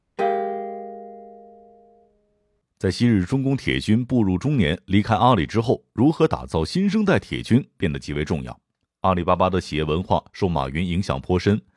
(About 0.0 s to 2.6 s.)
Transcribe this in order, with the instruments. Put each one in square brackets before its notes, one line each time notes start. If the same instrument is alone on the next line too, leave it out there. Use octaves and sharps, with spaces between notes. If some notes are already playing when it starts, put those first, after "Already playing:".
[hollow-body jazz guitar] G#3 G4 [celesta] A#4 F5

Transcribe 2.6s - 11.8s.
在昔日中工铁军步入中年、离开阿里之后，如何打造新生代铁军变得极为重要。阿里巴巴的企业文化受马云影响颇深，